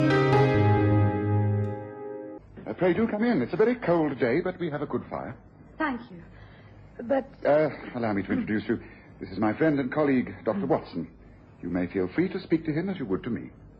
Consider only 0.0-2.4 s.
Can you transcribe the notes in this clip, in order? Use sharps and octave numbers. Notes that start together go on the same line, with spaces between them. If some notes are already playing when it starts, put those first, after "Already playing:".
Already playing: C#3 C4 D#4
G4
C3 G#4
G#2
G#2
G#2
G2
G#2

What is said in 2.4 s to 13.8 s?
Uh, pray do come in. It's a very cold day, but we have a good fire. Thank you. But Uh, allow me to introduce you. This is my friend and colleague, Dr. Watson. You may feel free to speak to him as you would to me.